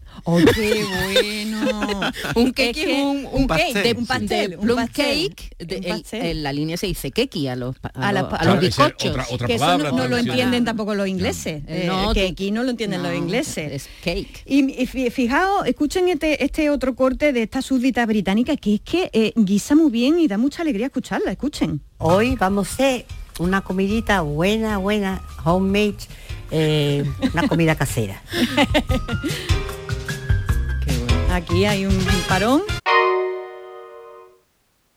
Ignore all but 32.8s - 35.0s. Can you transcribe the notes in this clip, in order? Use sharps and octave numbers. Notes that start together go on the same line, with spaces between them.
F#4 A#4 D5 D#5 C6 D#6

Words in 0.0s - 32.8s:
¡Oh, qué bueno! un Es cake, que- un, un un pastel, cake, de, un pastel, de un pastel, cake, de- un el- pastel. en la línea se dice keki a los, a, a, la- los, a a los los bizcochos. otra- otra que eso palabra no, no lo entienden tampoco los ingleses. eh, No, que tú- aquí no lo entienden los no, ingleses. Es cake. Y, y fi- fijaos, escuchen este, este otro corte de esta súbdita británica que es que eh, guisa muy bien y da mucha alegría escucharla. Escuchen. Hoy vamos a hacer una comidita buena, buena, homemade, eh, una comida casera. Aquí hay un parón